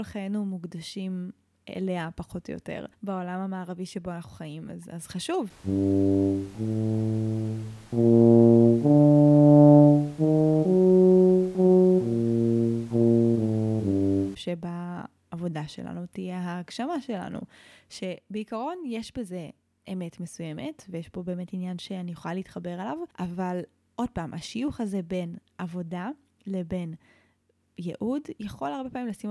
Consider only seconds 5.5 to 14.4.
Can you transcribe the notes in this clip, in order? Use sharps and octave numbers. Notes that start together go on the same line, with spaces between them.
G2
A2
A#2
D3
D#3
F#3
F#3
A#2
A#2
A2
G2